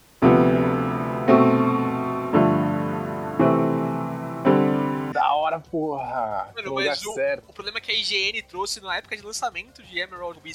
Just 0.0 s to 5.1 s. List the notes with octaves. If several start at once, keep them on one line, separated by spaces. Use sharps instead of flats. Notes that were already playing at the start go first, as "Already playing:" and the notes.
D2 C3 F3 B3
B2 A3 C4
G2 D3 F3 A3
C3 E3 A3 C4
D3 G3 C4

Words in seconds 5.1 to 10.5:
Da hora, porra! Mano, mas o- certo. O problema é que a IGN trouxe na época de lançamento de Emerald, Ruby e